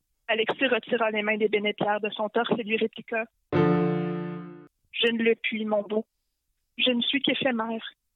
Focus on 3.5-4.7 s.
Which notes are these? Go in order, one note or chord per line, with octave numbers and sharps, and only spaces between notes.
D3 F3 A4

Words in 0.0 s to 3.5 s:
Alexis retira les mains des bénétières de son torse et lui répliqua